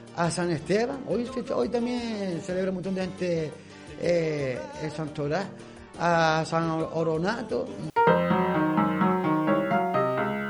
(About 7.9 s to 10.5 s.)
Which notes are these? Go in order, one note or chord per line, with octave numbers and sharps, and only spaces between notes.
A#4
F2 C5
F#3
D#3
F#2
F#3
D#3
C2 C#5
F#3 F5
C3 D#5
C#2